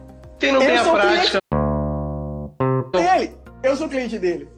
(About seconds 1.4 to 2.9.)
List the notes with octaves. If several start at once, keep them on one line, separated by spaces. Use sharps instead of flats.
D2
C3